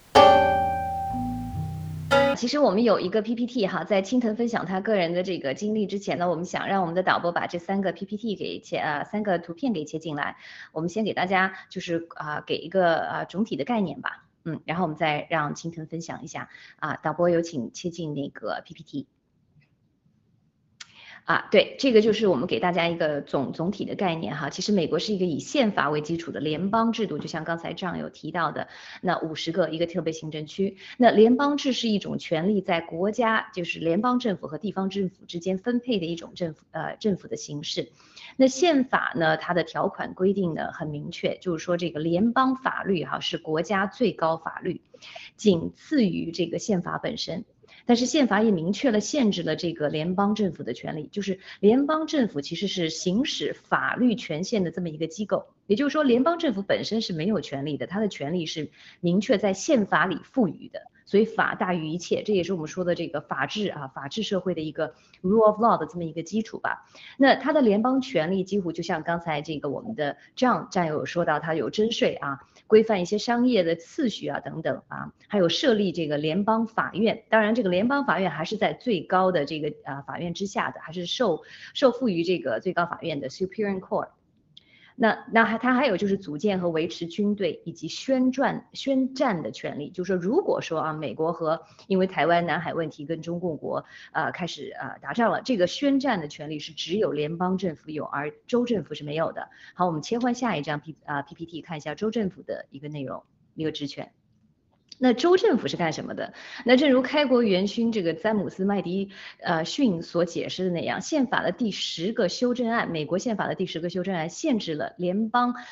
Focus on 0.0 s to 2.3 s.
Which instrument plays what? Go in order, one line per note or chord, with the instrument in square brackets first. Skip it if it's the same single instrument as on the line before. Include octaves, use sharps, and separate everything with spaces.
[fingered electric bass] E2 G#2 A#3 [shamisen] G3 C#4 D4 [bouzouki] G5
[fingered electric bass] A1 B3
F#2 B2 D#3
[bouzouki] B3 C#4 B4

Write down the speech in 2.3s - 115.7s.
其实我们有一个 PPT 哈，在青藤分享他个人的这个经历之前呢，我们想让我们的导播把这三个 PPT 给切啊，三个图片给切进来。我们先给大家就是啊，给一个啊总体的概念吧，嗯，然后我们再让青藤分享一下啊。导播有请切进那个 PPT。啊，对，这个就是我们给大家一个总总体的概念哈。其实美国是一个以宪法为基础的联邦制度，就像刚才这样有提到的，那五十个一个特别行政区。那联邦制是一种权力在国家，就是联邦政府和地方政府之间分配的一种政府呃政府的形式。那宪法呢，它的条款规定呢很明确，就是说这个联邦法律哈是国家最高法律，仅次于这个宪法本身。但是宪法也明确了限制了这个联邦政府的权利，就是联邦政府其实是行使法律权限的这么一个机构，也就是说联邦政府本身是没有权利的，它的权利是 明确在宪法里赋予的，所以法大于一切，这也是我们说的这个法治啊，法治社会的一个 rule of law 的这么一个基础吧。那它的联邦权利几乎就像刚才这个我们的 John 战友说到，它有征税啊。规范一些商业的次序啊等等啊，还有设立这个联邦法院。当然，这个联邦法院还是在最高的这个啊法院之下的，还是受受赋予这个最高法院的 Superior Court。那那还他还有就是组建和维持军队以及宣战宣战的权利，就是说如果说啊美国和因为台湾南海问题跟中共国呃开始呃打仗了，这个宣战的权利是只有联邦政府有，而州政府是没有的。好，我们切换下一张 P 啊 PPT 看一下州政府的一个内容一个职权。那州政府是干什么的？那正如开国元勋这个詹姆斯麦迪呃逊所解释的那样，宪法的第十个修正案，美国宪法的第十个修正案限制了联邦